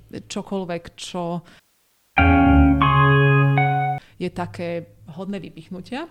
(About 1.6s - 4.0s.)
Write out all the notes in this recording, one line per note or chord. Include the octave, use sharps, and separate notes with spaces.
E2 C#4 F5 G5
D2
C#3 G#4 C6 C#6
F#5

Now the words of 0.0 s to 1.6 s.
čokoľvek, čo